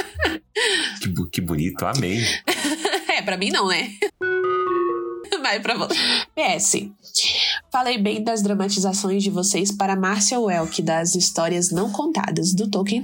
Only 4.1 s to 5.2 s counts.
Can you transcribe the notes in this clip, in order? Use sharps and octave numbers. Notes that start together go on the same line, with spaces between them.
F#4 F#6
F#4 D#6
F4 C#6
A#4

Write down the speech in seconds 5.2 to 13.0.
Mas pra você. PS. Falei bem das dramatizações de vocês para Márcia Welk das histórias não contadas do Tolkien